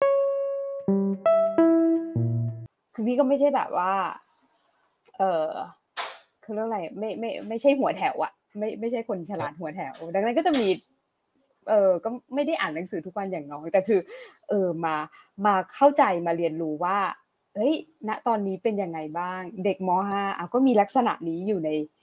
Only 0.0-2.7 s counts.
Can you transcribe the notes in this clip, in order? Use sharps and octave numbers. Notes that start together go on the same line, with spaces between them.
C#5
G3
E5
E4
A#2